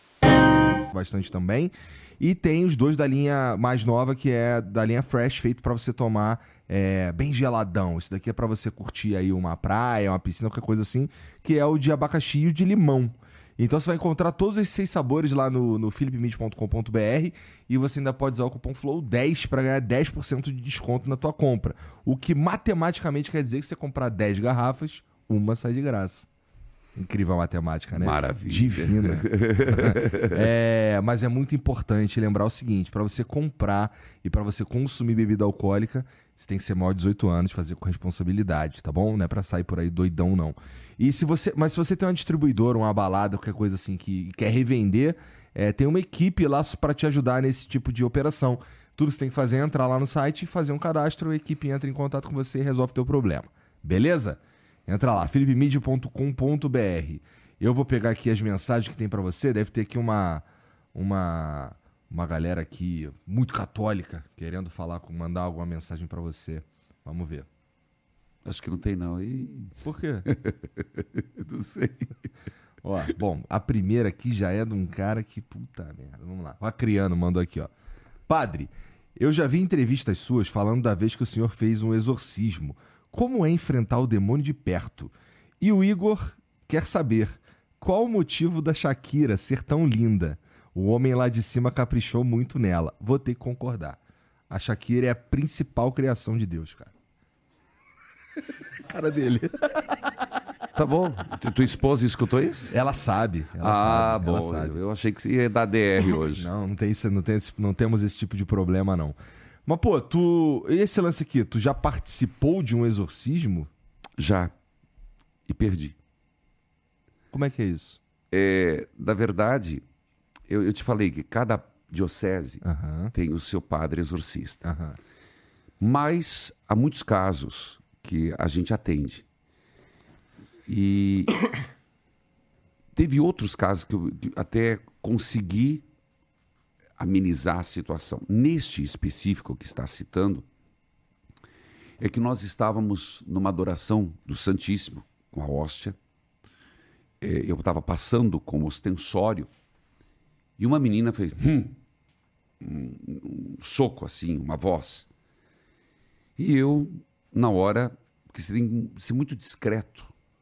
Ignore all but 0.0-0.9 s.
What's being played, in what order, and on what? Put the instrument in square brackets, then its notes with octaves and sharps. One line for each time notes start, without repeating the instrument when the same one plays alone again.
[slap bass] C#2 A#2 F#3 [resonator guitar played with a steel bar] C4 [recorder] D#4